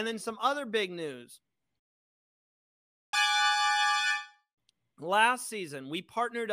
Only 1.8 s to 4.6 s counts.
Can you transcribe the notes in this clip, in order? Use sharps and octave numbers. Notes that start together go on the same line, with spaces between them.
G#5 D6 F#6 A6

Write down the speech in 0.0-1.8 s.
then some other big news.